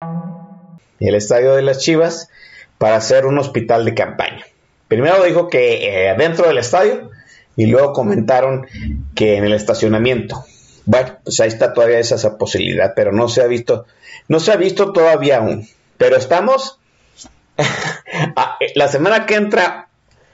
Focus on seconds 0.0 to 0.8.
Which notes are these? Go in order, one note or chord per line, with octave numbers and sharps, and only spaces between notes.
E3
F3
G3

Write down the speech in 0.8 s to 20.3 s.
el estadio de las Chivas, para hacer un hospital de campaña. Primero dijo que eh, dentro del estadio y luego comentaron que en el estacionamiento. Bueno, pues ahí está todavía esa, esa posibilidad, pero no se ha visto, no se ha visto todavía aún. Pero estamos eh, la semana que entra